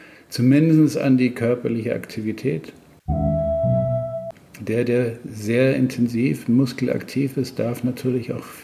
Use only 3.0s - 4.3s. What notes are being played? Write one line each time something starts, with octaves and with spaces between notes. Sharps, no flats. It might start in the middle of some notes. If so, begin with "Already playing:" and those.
D#2 D#3 G#3 C#4 E5 F#5
B2 F#3 B3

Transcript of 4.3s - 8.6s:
Der, der sehr intensiv muskelaktiv ist, darf natürlich auch